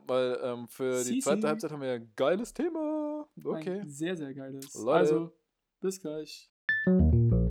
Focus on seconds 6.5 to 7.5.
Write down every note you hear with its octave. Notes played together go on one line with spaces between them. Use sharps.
A6
F#3
D#2
A#2
A#1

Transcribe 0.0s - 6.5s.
Weil ähm, für die Si, zweite si. Halbzeit haben wir ein geiles Thema. Okay, Ein sehr, sehr geiles. Leute. Also, bis gleich.